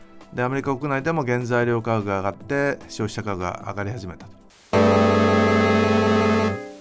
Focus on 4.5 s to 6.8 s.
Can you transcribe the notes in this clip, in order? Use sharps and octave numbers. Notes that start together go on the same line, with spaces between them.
G2 A3 C4 G#4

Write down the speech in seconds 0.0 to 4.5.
でアメリカ国内でも原材料価格が上がって消費者価格が上がり始めたと。